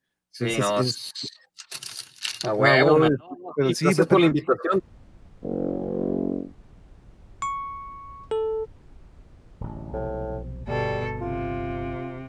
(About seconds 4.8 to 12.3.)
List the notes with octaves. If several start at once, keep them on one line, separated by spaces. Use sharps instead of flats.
F#1
C#6
A4
D1 A1
B1 A2 C3 F3
G1 B2 G3 A4
C3 F4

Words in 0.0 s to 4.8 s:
sí, es, no, es... A huevo, no, no, pero sí, gracias por la invitación.